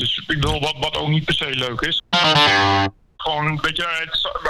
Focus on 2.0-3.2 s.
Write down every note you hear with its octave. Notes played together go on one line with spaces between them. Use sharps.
F3
D#3
D3
G2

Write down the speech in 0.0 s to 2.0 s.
Dus ik bedoel, wat, wat ook niet per se leuk is.